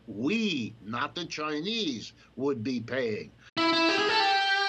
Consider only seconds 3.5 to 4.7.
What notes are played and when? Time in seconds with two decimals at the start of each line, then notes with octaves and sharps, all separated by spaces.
3.57 E4
3.73 E4
3.89 G4
3.99 G#4
4.09 A4
4.20 G4